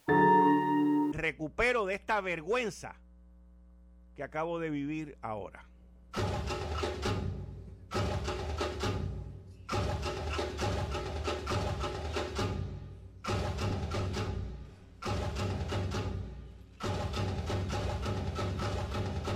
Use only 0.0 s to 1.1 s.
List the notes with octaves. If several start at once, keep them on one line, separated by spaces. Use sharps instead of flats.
D3 F#3 G#4 A#5 A6
D4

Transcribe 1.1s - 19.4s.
recupero de esta vergüenza que acabo de vivir ahora.